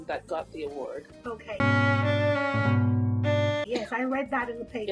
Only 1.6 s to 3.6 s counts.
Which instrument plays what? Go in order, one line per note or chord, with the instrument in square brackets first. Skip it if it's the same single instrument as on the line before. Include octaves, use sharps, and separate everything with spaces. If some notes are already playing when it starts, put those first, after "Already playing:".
Already playing: [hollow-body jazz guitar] G#2 B2 [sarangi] C#4
[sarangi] D4
C#4
[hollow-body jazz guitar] A2
G#2 B2
[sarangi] D4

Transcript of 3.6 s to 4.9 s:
yes, I read that in the paper.